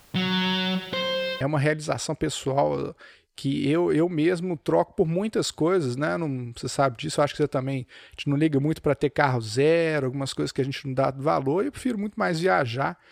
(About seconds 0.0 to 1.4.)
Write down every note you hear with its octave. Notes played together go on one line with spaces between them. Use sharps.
F#3
C5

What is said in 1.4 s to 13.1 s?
É uma realização pessoal que eu, eu mesmo troco por muitas coisas, né? Não, você sabe disso, acho que você também a gente não liga muito para ter carro zero, algumas coisas que a gente não dá valor, eu prefiro muito mais viajar